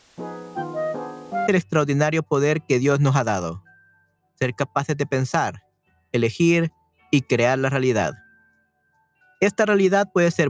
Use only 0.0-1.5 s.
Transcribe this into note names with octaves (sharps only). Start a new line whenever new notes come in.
F3 B3 D#4 G#4 B4
D#3 B3 F4 G5
D#5
B3 D4 G#4 C5
G3 F5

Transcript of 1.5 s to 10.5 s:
el extraordinario poder que Dios nos ha dado, ser capaces de pensar, elegir y crear la realidad. Esta realidad puede ser